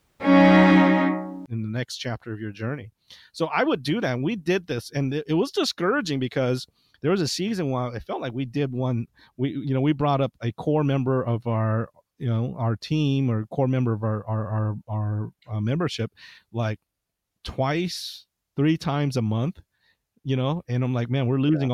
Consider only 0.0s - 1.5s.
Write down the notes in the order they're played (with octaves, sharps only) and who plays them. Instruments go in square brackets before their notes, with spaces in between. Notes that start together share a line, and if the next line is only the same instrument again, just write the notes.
[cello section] F#3 C#4 D#4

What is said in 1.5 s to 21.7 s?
in the next chapter of your journey. So i would do that and we did this and it was discouraging because there was a season while it felt like we did one we you know we brought up a core member of our you know our team or core member of our our our, our uh, membership like twice three times a month you know and i'm like man we're losing yeah.